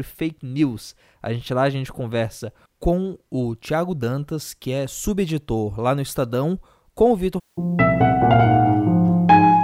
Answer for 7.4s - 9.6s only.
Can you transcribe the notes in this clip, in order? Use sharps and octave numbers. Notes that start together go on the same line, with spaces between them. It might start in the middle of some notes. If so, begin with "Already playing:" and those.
F3
C2 E5
C2 F#5
A#2 F#5
F5
G#2 F#5
G#2
F3
F3
G#2 G#5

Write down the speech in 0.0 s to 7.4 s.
fake news. A gente lá a gente conversa com o Thiago Dantas, que é subeditor lá no Estadão, com o Vitor